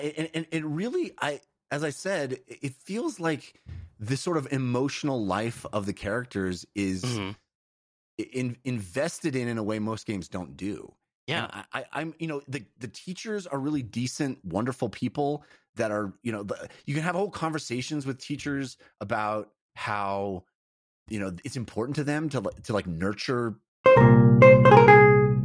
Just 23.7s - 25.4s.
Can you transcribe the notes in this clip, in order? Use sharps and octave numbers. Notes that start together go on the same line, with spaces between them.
C5
C2 A#2 A#4
C5
C5
G#4
A#4
G#4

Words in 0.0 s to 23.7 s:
And, and it really, I, as I said, it feels like the sort of emotional life of the characters is. Mm-hmm in, invested in in a way most games don't do. Yeah, I, I, am you know the the teachers are really decent, wonderful people that are you know the, you can have whole conversations with teachers about how you know it's important to them to to like nurture